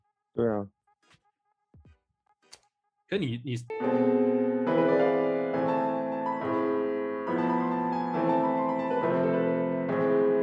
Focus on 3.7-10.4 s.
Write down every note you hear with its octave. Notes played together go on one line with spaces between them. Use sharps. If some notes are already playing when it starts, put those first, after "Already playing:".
Already playing: A4
B2 G#3 C4
E3 G#3 C4 B4
B4
D5
F5
A2 E3 A3 C4 G#5
A5
A5
B5
A2 G#3 C4
A2 F3 B3 B5
A5
B5
C6
A5
G#5
E3 A3 C4 A5
A5
B5
C6
B5
A5
B4
C3 F3 A3 C4
A4
B4
A2 E3 G#3 C4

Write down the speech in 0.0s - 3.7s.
对啊，可你你